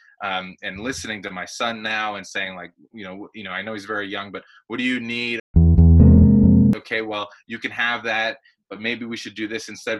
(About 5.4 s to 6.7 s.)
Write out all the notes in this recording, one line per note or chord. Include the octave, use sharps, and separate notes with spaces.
E2
E2
C3 G#3 A#3
C3
F2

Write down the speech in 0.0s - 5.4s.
um, and listening to my son now and saying like, you know, you know, I know he's very young, but what do you need?